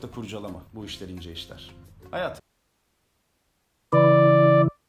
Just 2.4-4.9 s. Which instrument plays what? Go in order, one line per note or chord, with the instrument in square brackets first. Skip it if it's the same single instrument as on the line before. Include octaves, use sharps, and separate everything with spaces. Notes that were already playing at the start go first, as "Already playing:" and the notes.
[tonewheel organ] C#3 E3 E4 [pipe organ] D5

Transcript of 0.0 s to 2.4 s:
da kurcalama. Bu işler ince işler. Hayat